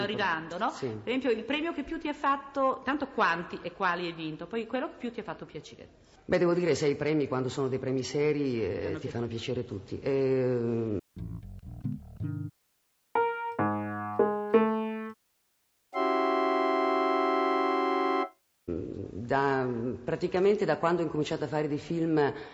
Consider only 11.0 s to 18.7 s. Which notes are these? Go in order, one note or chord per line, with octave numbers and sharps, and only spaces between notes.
A1 F2
F#1
D#1 A#1
A#2 D3 G#3 B3
D1
G#2 C3 D#3 D4
A#4
G#2
G#3
A3
C#4 E4 F#4 G4 E5 C6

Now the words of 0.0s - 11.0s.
arrivando, no? Sì. Per esempio, il premio che più ti ha fatto, tanto quanti e quali hai vinto, poi quello che più ti ha fatto piacere. Beh, devo dire, se i premi, quando sono dei premi seri, eh, Fanno ti fanno piacere tutti. Eh,